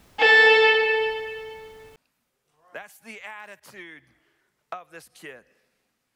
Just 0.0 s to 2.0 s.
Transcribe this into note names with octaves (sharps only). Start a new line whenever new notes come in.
A4